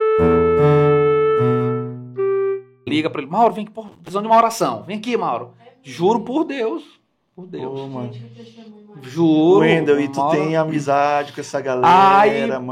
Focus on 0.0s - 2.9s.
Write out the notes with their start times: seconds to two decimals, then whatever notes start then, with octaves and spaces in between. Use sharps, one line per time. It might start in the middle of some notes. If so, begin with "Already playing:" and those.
Already playing: A4
0.19 E2
0.58 D3
1.38 B2
2.18 G4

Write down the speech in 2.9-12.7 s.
liga pra ele, Mauro, vem aqui, por precisando de uma oração. Vem aqui, Mauro. Juro por Deus. Por Deus. Mano. Juro. Wendel, e tu tem amizade com essa galera, Aí, mano.